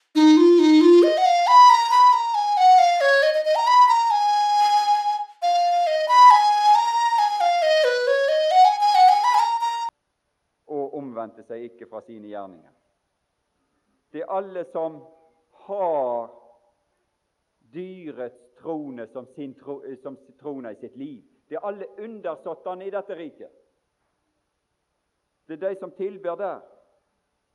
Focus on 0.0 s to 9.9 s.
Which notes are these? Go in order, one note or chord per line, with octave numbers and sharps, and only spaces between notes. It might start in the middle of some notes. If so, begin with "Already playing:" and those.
D#4
F4
D#4
F4
D#5
F#5
F5
B5
A#5
B5
A#5
G#5
F#5
F5
C#5
D#5
D#5
D#5
A#5
B5
A#5
G#5
F5
D#5
B5
G#5
A#5
G#5
F5
D#5
B4
C#5
D#5
F#5
G#5
G#5
F#5
G#5
B5
G#5
A#5
A#5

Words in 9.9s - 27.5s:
og omvendte seg ikke fra sine gjerninger. Det er alle som har dyrets trone som sin, tro, som trone i sitt liv. Det er alle undersåttene i dette riket. Det er de som tilber der,